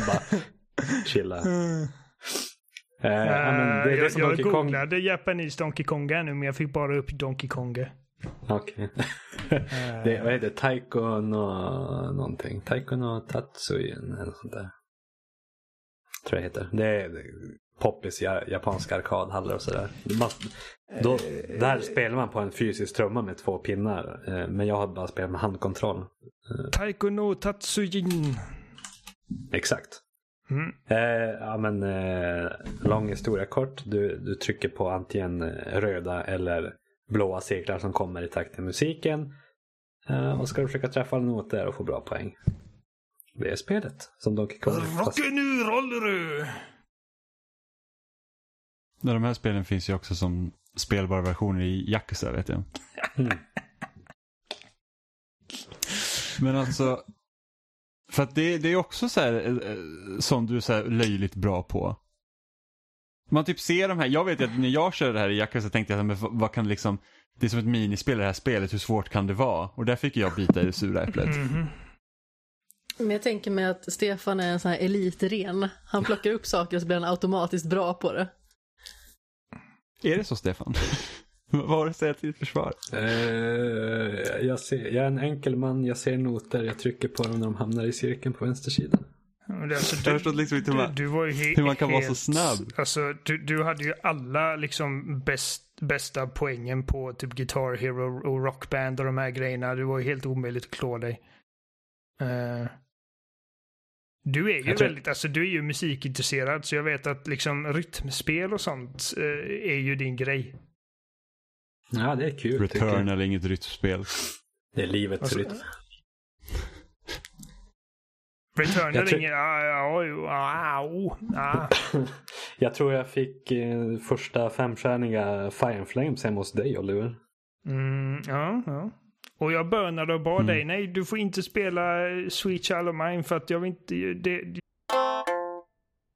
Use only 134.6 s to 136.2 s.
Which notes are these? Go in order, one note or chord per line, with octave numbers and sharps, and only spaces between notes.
A3 C4
F3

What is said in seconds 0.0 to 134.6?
bara chilla. Eh, ja, men det är det jag som jag Donkey Kong... googlade Japanese Donkey Konga nu men jag fick bara upp Donkey Konga. Okej. det, vad heter det? Taiko no någonting. Taiko no Tatsuin eller sånt där. Tror jag heter. Det är poppis japanska arkadhallar och sådär. Då, där spelar man på en fysisk trumma med två pinnar. Eh, Men jag har bara spelat med handkontroll. Taiko no Tatsujin. Exakt. Mm. Eh, ja men eh, lång historia kort. Du, du trycker på antingen röda eller blåa cirklar som kommer i takt med musiken. Eh, och ska du försöka träffa noter och få bra poäng. Det är spelet som Donkey Kong. Rock'n'roll du! Men de här spelen finns ju också som spelbara versioner i Yakuza vet jag. Mm. Men alltså, för att det, det är också så här, eh, som du är så här löjligt bra på. Man typ ser de här, jag vet ju att när jag körde det här i Yakuza tänkte jag, men vad, kan liksom, det är som ett minispel det här spelet, hur svårt kan det vara? Och där fick jag bita i det sura äpplet. Mhm. Men jag tänker mig att Stefan är en sån här elitren. Han plockar upp saker och så blir han automatiskt bra på det. Är det så Stefan? Vad har du att säga till ditt försvar? eh, jag, ser, jag är en enkel man, jag ser noter, jag trycker på dem när de hamnar i cirkeln på vänstersidan. Alltså, Jag förstår liksom inte hur du, man- du var ju he- hur man kan vara så helt- snabb. Alltså, du, du hade ju alla liksom bäst, bästa poängen på typ Guitar Hero och Rockband och de här grejerna. Det var ju helt omöjligt att klå dig. Eh, du är ju tror- väldigt, alltså du är ju musikintresserad så jag vet att liksom rytmspel och sånt eh, är ju din grej. Ja, det är kul. Return eller inget rytmspel. Det är livets Alltså, rytm. Return är ja. Jag tror jag fick eh, första femstjärniga Fire and Flames hemma hos dig Oliver. Mm, ja, ja. Och jag bönade och bad Mm. dig, nej du får inte spela eh, Sweet Child of Mine för att jag vill inte, det,